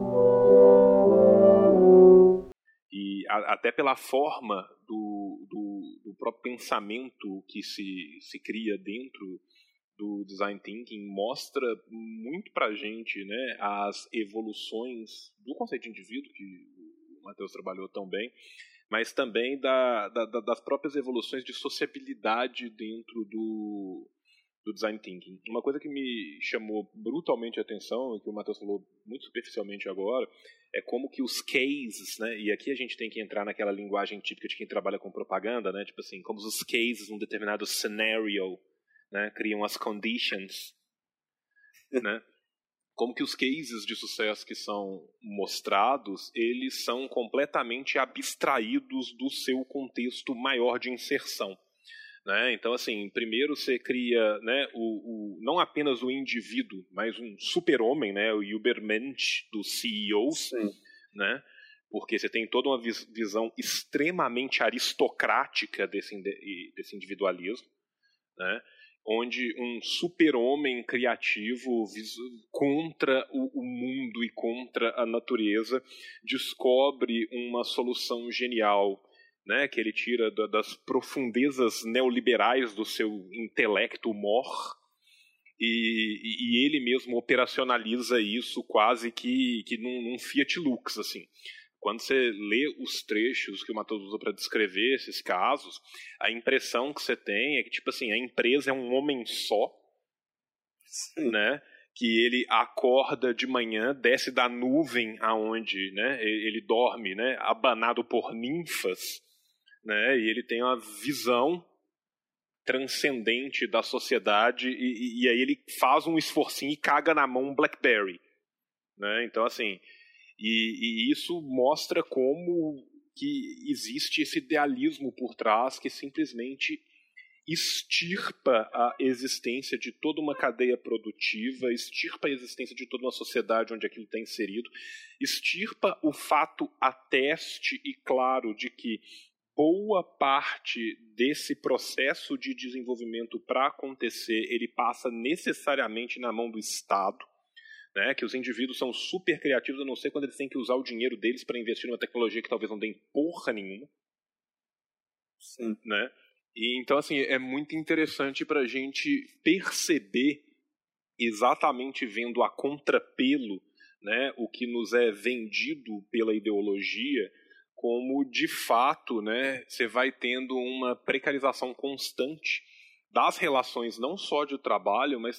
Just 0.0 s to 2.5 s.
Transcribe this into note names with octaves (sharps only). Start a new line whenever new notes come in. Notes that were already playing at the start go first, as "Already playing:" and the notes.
Already playing: B2 G3
B4
C3 G3
A2 G3 C5
D5
C3 F#3 F#4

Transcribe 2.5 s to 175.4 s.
E a, até pela forma do, do, do, próprio pensamento que se, se cria dentro do design thinking mostra muito para gente né, as evoluções do conceito de indivíduo, que o Matheus trabalhou tão bem, mas também da, da, das próprias evoluções de sociabilidade dentro do, do design thinking. Uma coisa que me chamou brutalmente a atenção, e que o Matheus falou muito superficialmente agora, é como que os cases, né, e aqui a gente tem que entrar naquela linguagem típica de quem trabalha com propaganda, né, tipo assim, como os cases num determinado scenario, né, criam as conditions, né, como que os cases de sucesso que são mostrados, eles são completamente abstraídos do seu contexto maior de inserção. Né? Então, assim, primeiro você cria né, o, o, não apenas o indivíduo, mas um super-homem, né, o Ubermensch dos CEOs, né? porque você tem toda uma visão extremamente aristocrática desse, desse individualismo. Né? onde um super-homem criativo contra o, mundo e contra a natureza descobre uma solução genial, né, que ele tira das profundezas neoliberais do seu intelecto mor e, e ele mesmo operacionaliza isso quase que, que num, num Fiat Lux, assim. Quando você lê os trechos que o Matheus usa para descrever esses casos, a impressão que você tem é que, tipo assim, a empresa é um homem só, Sim. né? Que ele acorda de manhã, desce da nuvem aonde né, ele dorme, né? Abanado por ninfas, né? E ele tem uma visão transcendente da sociedade e, e, aí ele faz um esforcinho e caga na mão um BlackBerry, né? Então assim, e, e isso mostra como que existe esse idealismo por trás que simplesmente extirpa a existência de toda uma cadeia produtiva, extirpa a existência de toda uma sociedade onde aquilo está inserido, extirpa o fato ateste e claro de que boa parte desse processo de desenvolvimento para acontecer, ele passa necessariamente na mão do Estado, né, que os indivíduos são super criativos, a não ser quando eles têm que usar o dinheiro deles para investir numa tecnologia que talvez não dê porra nenhuma. Sim. Né? E, então, assim, é muito interessante para a gente perceber, exatamente vendo a contrapelo, né, o que nos é vendido pela ideologia, como de fato né, você vai tendo uma precarização constante das relações não só de trabalho, mas